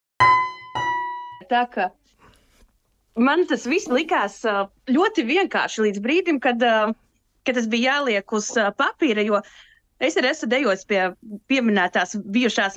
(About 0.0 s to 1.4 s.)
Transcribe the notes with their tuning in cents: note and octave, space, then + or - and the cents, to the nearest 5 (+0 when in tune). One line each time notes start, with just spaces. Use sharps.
B5 +40
B5 -25